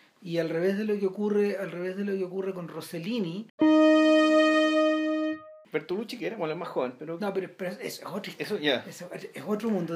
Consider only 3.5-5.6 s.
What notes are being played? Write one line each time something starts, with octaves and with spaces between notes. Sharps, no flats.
D#4 D#5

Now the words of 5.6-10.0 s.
Bertolucci que era, bueno, más joven, pero. No, pero, es, otro, Eso, es otro mundo.